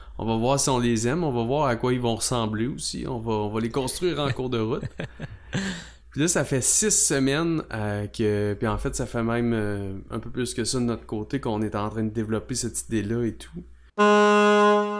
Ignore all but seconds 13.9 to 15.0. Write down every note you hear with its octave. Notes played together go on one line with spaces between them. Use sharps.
G#3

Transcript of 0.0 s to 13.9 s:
va voir si on les aime, on va voir à quoi ils vont ressembler aussi. On va, on va les construire en cours de route. Puis là, ça fait six semaines euh, que... Puis en fait, ça fait même euh, un peu plus que ça de notre côté qu'on est en train de développer cette idée-là et tout.